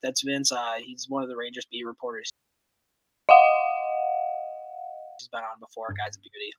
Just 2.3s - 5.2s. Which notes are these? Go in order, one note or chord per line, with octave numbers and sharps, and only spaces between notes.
D#5 F5 F#5